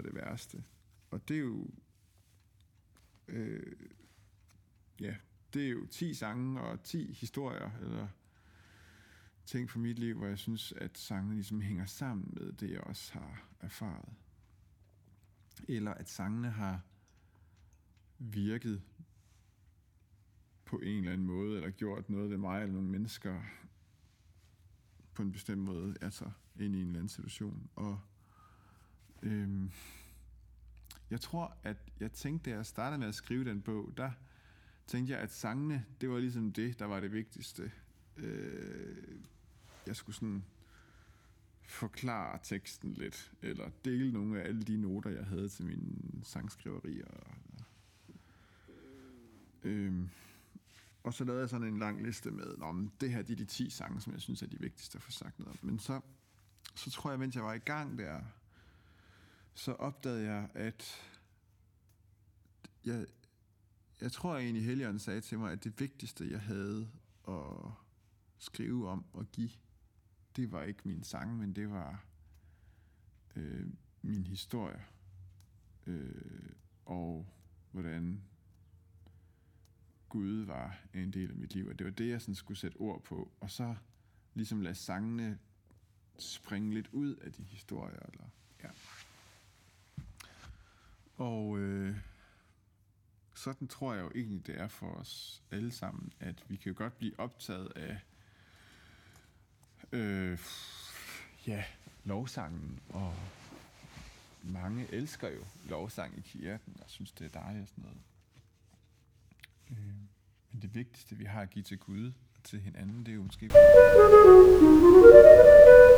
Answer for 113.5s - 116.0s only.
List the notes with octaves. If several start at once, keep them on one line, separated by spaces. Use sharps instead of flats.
D5
B4
G#4
G#4
F#4
D#4
F4
F#4
A#4
D5
D#5
B4
D5
B4